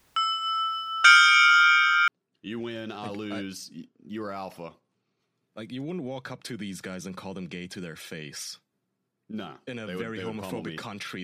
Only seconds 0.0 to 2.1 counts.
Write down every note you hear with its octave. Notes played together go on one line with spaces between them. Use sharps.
E6
D#6 F6 G6 C#7 D7 F#7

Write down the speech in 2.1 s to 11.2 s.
You win, I lose. y you are alpha. Like you wouldn't walk up to these guys and call them gay to their face No, in a very would homophobic country.